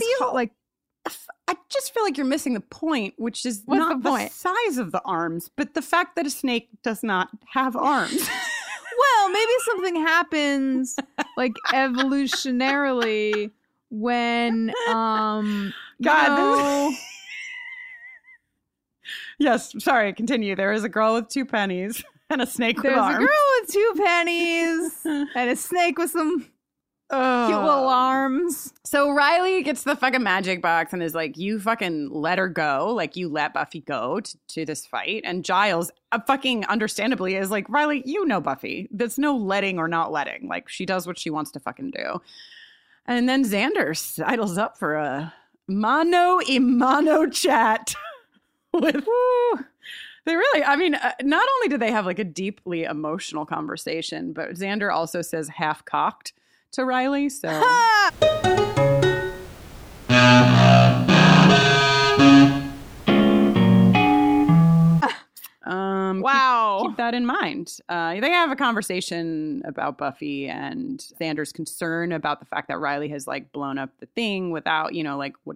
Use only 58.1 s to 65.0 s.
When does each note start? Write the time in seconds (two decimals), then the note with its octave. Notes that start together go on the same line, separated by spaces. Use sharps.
58.22 D#5
58.44 F#4
58.57 G#4
58.77 C#3
59.02 F#4
60.10 B2
60.42 B1
61.09 D#3 F#3
61.50 G#4 F5
62.18 C#3 C#4
63.08 G#3 A3 B3 C#4 F4
63.56 A#2 F#3 A#4
63.95 D4 G#4 F#5 G#5
64.49 E3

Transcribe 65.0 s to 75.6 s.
um, keep- Wow. keep, that in mind. Uh, they have a conversation about Buffy and Xander's concern about the fact that Riley has like blown up the thing without, you know, like, what